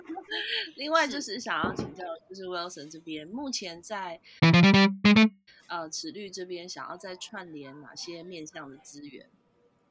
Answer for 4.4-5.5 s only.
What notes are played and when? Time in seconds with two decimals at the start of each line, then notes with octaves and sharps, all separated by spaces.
4.43 E3
4.54 F3
4.64 G3
4.74 G3
5.05 G#3
5.16 A3